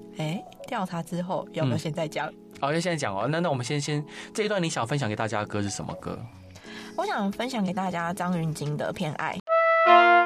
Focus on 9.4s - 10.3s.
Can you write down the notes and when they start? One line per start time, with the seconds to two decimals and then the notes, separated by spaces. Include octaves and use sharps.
9.50 E5
9.86 A#3 F4